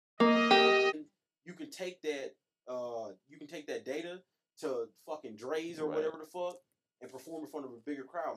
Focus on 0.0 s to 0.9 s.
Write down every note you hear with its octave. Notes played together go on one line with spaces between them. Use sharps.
A#3 D#5
G4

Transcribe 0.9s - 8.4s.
then you can take that uh you can take that data to fucking Drai's or Right. whatever the fuck and perform in front of a bigger crowd.